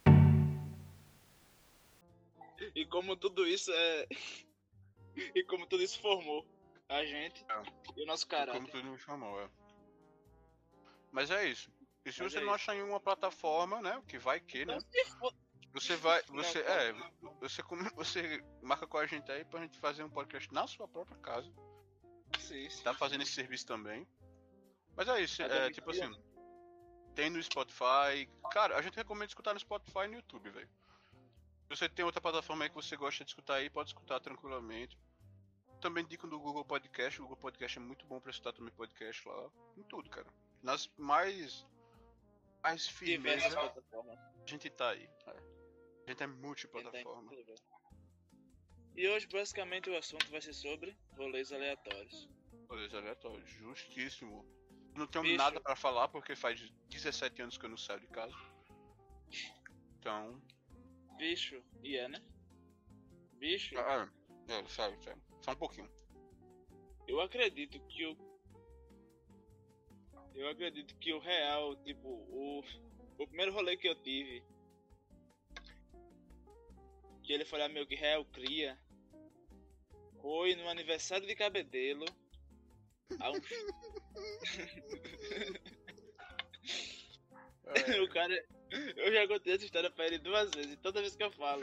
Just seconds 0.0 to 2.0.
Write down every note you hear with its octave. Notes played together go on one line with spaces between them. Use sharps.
F#2 D3 F#3 A3